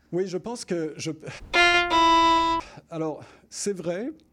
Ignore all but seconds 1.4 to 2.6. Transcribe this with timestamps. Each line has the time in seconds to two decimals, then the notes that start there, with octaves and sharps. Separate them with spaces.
1.53 F4
1.91 E4